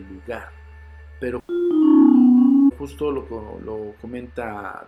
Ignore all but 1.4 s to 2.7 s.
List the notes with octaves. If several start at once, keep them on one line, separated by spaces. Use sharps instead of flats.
F4
D#4
C#4
B3
B3
C#4
C#4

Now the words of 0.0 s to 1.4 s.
lugar. Pero